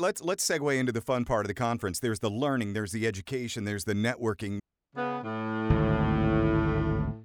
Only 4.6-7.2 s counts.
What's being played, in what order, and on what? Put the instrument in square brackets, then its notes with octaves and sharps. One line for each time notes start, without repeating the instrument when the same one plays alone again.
[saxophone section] C#3 B3
A2
[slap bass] G#1 D2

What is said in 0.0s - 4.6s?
Let's let's segue into the fun part of the conference. There's the learning, there's the education, there's the networking.